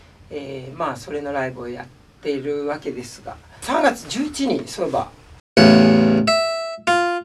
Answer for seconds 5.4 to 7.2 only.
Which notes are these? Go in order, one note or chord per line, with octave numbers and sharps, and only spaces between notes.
A1 E2 C#3 F#5
E5
F4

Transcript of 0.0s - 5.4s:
えー、まあそれのライブをやっ ているわけですが3月11にそういえば